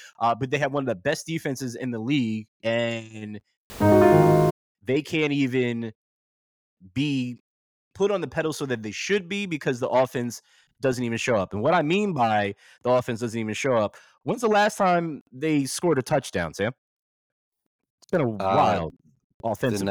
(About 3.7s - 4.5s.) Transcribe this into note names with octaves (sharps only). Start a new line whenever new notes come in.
G#2 D#4
F#4
F4
D#3
D#4